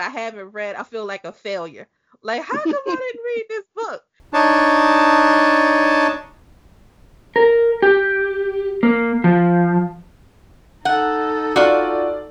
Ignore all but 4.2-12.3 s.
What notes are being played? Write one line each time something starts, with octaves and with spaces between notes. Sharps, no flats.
D4 D#4 C#5 A5
A#4
G4
A#3
F3
D#4 A4 F#5
F4 F#4 D5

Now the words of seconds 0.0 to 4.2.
i haven't read i feel like a failure. Like how come i didn't read this book?